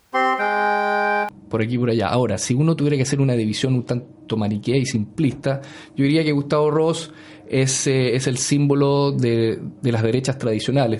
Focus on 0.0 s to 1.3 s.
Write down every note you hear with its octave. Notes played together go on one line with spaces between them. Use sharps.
C4 G4 C6
G#3 G5